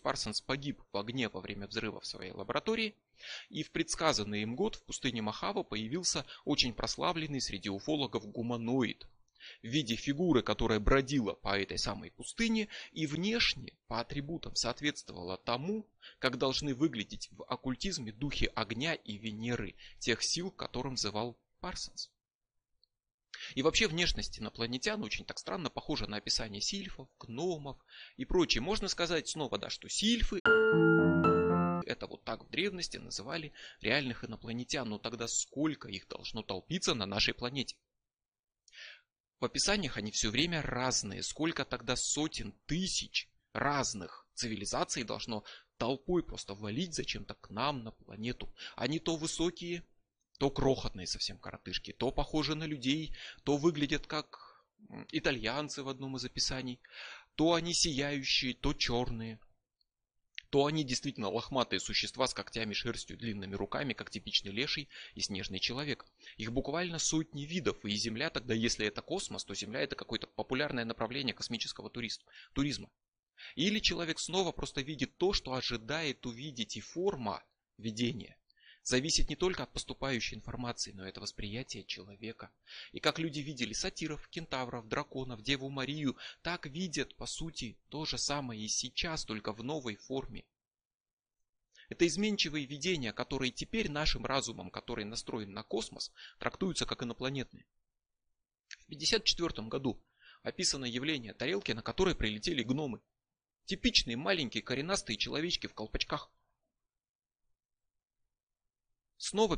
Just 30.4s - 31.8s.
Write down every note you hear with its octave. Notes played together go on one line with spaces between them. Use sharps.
A3 F6
E3
F2
A3 E6
F3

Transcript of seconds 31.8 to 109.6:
это вот так в древности называли реальных инопланетян, но тогда сколько их должно толпиться на нашей планете? В описаниях они все время разные. Сколько тогда сотен тысяч разных цивилизаций должно толпой просто валить зачем-то к нам на планету. Они то высокие, то крохотные совсем коротышки, то похожи на людей, то выглядят как итальянцы в одном из описаний. То они сияющие, то черные то они действительно лохматые существа с когтями, шерстью, длинными руками, как типичный леший и снежный человек. Их буквально сотни видов, и Земля тогда, если это космос, то Земля это какое-то популярное направление космического туризма. Или человек снова просто видит то, что ожидает увидеть, и форма видения зависит не только от поступающей информации, но и от восприятия человека. И как люди видели сатиров, кентавров, драконов, Деву Марию, так видят, по сути, то же самое и сейчас, только в новой форме. Это изменчивые видения, которые теперь нашим разумом, который настроен на космос, трактуются как инопланетные. В 1954 году описано явление тарелки, на которой прилетели гномы. Типичные маленькие коренастые человечки в колпачках. Снова